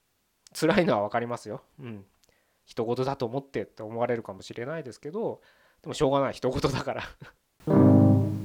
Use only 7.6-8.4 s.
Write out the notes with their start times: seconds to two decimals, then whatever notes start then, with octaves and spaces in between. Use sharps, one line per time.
7.67 D#3
7.70 G3
7.73 C3
7.76 G#2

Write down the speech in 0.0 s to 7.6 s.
辛いのは分かりますよ。うん。人事だと思ってって思われるかもしれないですけどでもしょうがない人事だから